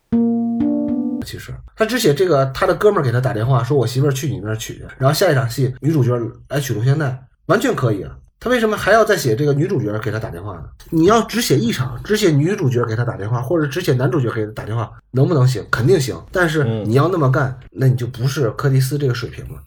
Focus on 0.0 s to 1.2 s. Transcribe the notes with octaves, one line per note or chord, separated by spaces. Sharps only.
A#3
D4
B3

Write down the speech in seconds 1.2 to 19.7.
其实他只写这个，他的哥们儿给他打电话说：“我媳妇儿去你那儿取。”然后下一场戏，女主角来取录像带，完全可以啊。他为什么还要再写这个女主角给他打电话呢？你要只写一场，只写女主角给他打电话，或者只写男主角给他打电话，能不能行？肯定行。但是你要那么干，那你就不是柯蒂斯这个水平了。